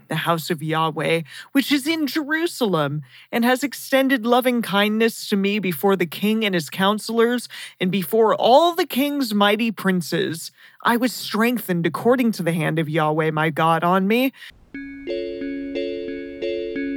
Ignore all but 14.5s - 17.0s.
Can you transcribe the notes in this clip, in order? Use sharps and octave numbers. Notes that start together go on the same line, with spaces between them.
C#4
F4 A4 C#5
C#4
F4 A4 C#5
C#4
F4 A4 C#5
C#4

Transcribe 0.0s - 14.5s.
the house of Yahweh, which is in Jerusalem, and has extended loving kindness to me before the king and his counselors, and before all the king's mighty princes. I was strengthened according to the hand of Yahweh my God on me,